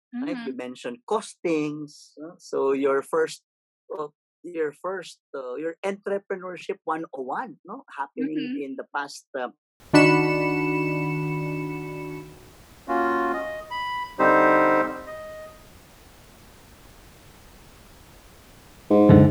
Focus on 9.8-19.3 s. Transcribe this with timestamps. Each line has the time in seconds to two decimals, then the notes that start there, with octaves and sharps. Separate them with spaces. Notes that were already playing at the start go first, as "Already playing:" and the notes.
9.93 D#3 D4 F#4 B5 C#7 E7
12.88 A#3 C#4 F4 F#4
13.33 D#5
13.71 B5
14.19 D3 G3 C4 D#4 G4 C5
15.07 D#5
18.90 G#2
19.09 C#2 F#2 D3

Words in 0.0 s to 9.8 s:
right? Mhm. You mentioned costings. uh, So your first, uh, your first, uh, your entrepreneurship 101, no, happening Mhm. in the past uh,